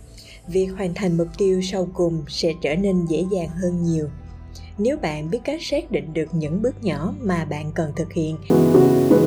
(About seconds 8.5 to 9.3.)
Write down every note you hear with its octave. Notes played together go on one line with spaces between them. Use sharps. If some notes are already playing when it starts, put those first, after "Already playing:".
Already playing: C#3 E3 G#3 B3 F#4
C#3 F#4
E3 G#3 B4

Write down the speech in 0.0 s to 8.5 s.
việc hoàn thành mục tiêu sau cùng sẽ trở nên dễ dàng hơn nhiều. Nếu bạn biết cách xác định được những bước nhỏ mà bạn cần thực hiện